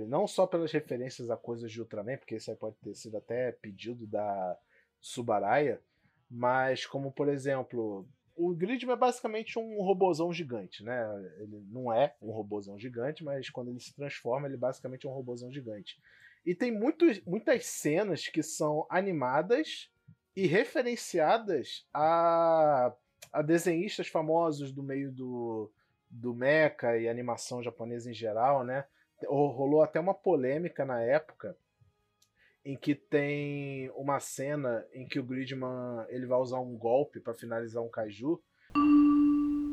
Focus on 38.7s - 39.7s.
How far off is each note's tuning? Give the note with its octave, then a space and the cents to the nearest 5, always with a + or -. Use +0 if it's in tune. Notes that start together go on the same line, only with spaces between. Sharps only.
D4 -10